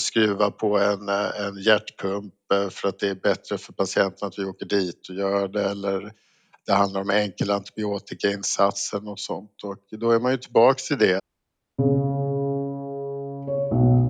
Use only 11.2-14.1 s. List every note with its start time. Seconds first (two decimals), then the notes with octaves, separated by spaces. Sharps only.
11.78 C#3
13.47 C#5
13.71 B1